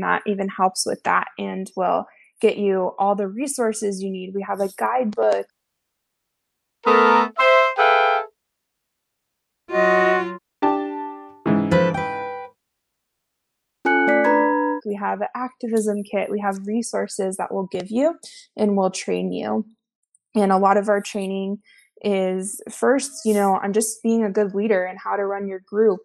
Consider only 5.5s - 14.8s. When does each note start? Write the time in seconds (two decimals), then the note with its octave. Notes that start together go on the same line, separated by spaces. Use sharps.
6.86 A3 B3 A4 A#4
7.38 C5 E5
7.78 G#4 A4 B4 E5 F5 G5
9.71 F#3 F4 F#4 D#5
10.62 D4 G4 A5
11.46 G#2 C#3 E3
11.71 F3 A4 B4
11.94 B4 G5
13.85 C#4 F4 A4 G#5 F#6 C#7
14.07 A3 D5 B6
14.24 D4 B4 A#5 B5 G#6